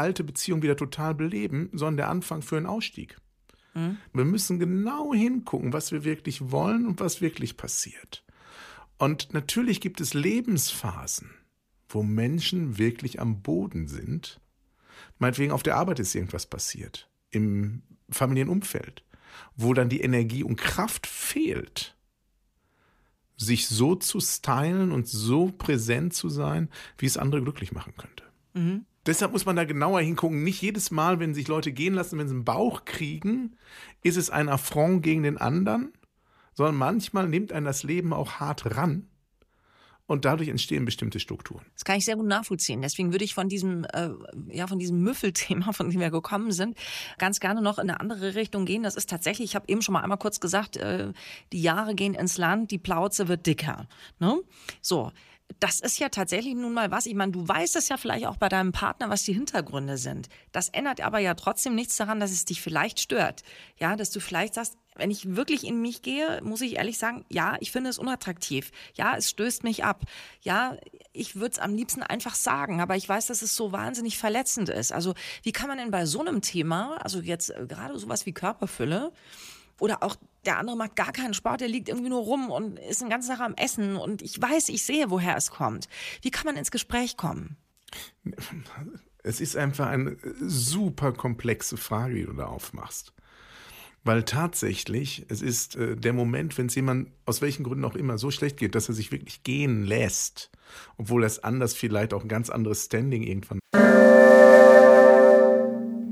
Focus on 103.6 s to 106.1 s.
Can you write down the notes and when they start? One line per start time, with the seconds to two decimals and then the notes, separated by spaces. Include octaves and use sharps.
103.74 C3 G#3 A#3 D5